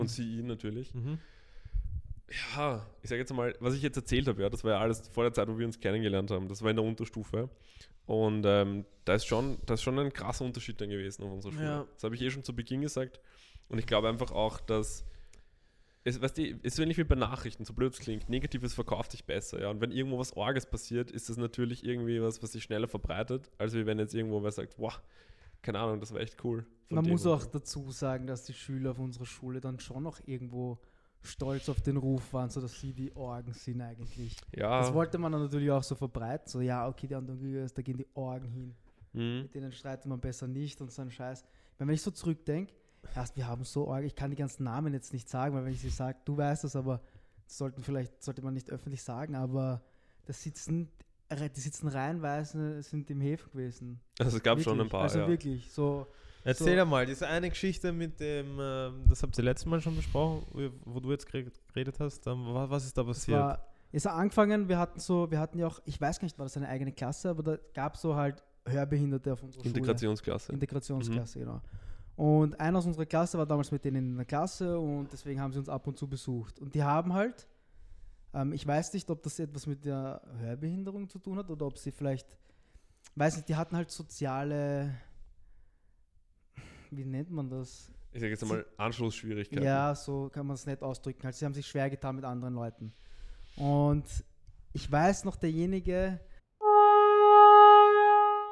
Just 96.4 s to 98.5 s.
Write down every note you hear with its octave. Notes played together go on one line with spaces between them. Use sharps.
G#4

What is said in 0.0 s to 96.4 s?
Und sie ihn natürlich. Mhm. Ja, ich sage jetzt mal, was ich jetzt erzählt habe, ja, das war ja alles vor der Zeit, wo wir uns kennengelernt haben. Das war in der Unterstufe. Und ähm, da ist schon, da ist schon ein krasser Unterschied dann gewesen auf unserer Schule. Ja. Das habe ich eh schon zu Beginn gesagt. Und ich glaube einfach auch, dass es, weißt du, ist so ähnlich wie bei Nachrichten, so blöd es klingt, Negatives verkauft sich besser, ja. Und wenn irgendwo was Orges passiert, ist das natürlich irgendwie was, was sich schneller verbreitet, als wenn jetzt irgendwo wer sagt, wow, keine Ahnung, das war echt cool. Man muss auch dazu sagen, dass die Schüler auf unserer Schule dann schon noch irgendwo stolz auf den Ruf waren, so dass sie die Orgen sind eigentlich. Ja, Das wollte man dann natürlich auch so verbreiten. So, ja, okay, die anderen Krieger, da gehen die Orgen hin. mhm. Mit denen streitet man besser nicht und so ein Scheiß. Wenn ich so zurückdenke, erst wir haben so Orgen, ich kann die ganzen Namen jetzt nicht sagen, weil wenn ich sie sage, du weißt das, aber sollten vielleicht, sollte man nicht öffentlich sagen, aber da sitzen, die sitzen reihenweise, sind im Häfen gewesen. also es gab schon ein Wirklich, paar, Also ja. wirklich, so Erzähl So. mal, diese eine Geschichte mit dem, ähm, das habt ihr letztes Mal schon besprochen, wo du jetzt gere- geredet hast. Ähm, wa- was ist da Es passiert? war, ist er angefangen, wir hatten so, wir hatten ja auch, ich weiß gar nicht, war das eine eigene Klasse, aber da gab so halt Hörbehinderte auf unserer Schule. Integrationsklasse. Integrationsklasse, genau. Und einer aus unserer Klasse war damals mit denen in der Klasse und deswegen haben sie uns ab und zu besucht. Und die haben halt, ähm, ich weiß nicht, ob das etwas mit der Hörbehinderung zu tun hat oder ob sie vielleicht, weiß nicht, die hatten halt soziale, wie nennt man das? ich sage jetzt einmal Anschlussschwierigkeiten. Ja, so kann man es nicht ausdrücken. Also sie haben sich schwer getan mit anderen Leuten. Und ich weiß noch, derjenige